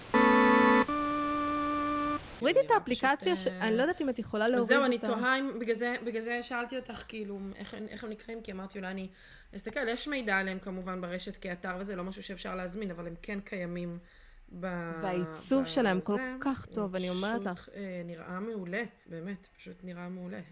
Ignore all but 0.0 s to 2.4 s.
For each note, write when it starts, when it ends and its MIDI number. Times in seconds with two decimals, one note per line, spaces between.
0.14 0.82 57
0.14 0.82 59
0.14 0.82 61
0.14 0.82 69
0.14 0.82 71
0.88 2.16 62